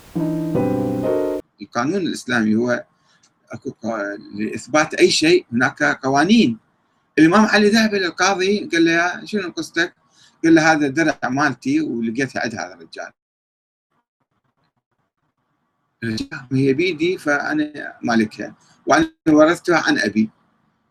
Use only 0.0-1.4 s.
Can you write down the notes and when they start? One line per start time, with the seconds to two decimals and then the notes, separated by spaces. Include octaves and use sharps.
0.15 E3 D4 D#4
0.54 B1 G2 C4 G4 B4
1.03 D4 F#4 A4 A#4 C5 D#5